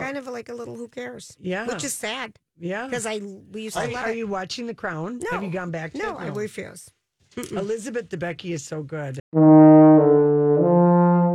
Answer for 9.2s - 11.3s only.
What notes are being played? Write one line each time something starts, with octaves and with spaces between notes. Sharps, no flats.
D#3
D3
F3